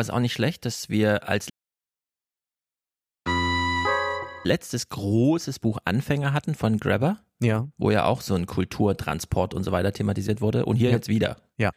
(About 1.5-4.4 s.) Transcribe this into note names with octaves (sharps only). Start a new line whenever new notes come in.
F2 B5
G#4 C5 C#5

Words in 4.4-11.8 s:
letztes großes Buch Anfänger hatten von Grabber. Ja. Wo ja auch so ein Kulturtransport und so weiter thematisiert wurde. Und hier ja. jetzt wieder. Ja.